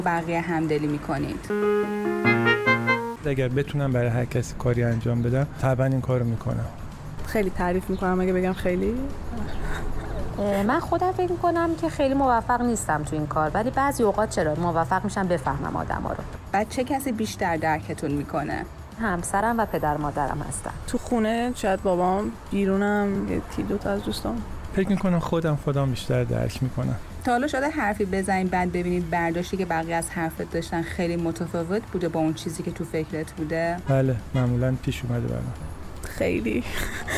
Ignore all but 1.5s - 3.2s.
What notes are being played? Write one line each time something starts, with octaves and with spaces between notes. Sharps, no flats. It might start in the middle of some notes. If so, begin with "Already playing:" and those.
Already playing: G#3
G#4
G#3
F4
A#2 G#4
G#4 A#4
A#2 C5
A#3 C5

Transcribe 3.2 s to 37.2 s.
اگر بتونم برای هر کسی کاری انجام بدم طبعا این کارو می‌کنم. خیلی تعریف می‌کنم اگه بگم خیلی. من خودم فکر می‌کنم که خیلی موفق نیستم تو این کار ولی بعضی اوقات چرا موفق میشم بفهمم آدم ها رو. بعد چه کسی بیشتر درکتون می‌کنه؟ همسرم و پدر مادرم هستن. تو خونه شاید بابام بیرونم یکی دو تا از دوستان فکر می‌کنم خودم خودم بیشتر درک می‌کنم. تا حالا شده حرفی بزنید بعد ببینید برداشتی که بقیه از حرفت داشتن خیلی متفاوت بوده با اون چیزی که تو فکرت بوده؟ بله معمولا پیش اومده برام. خیلی.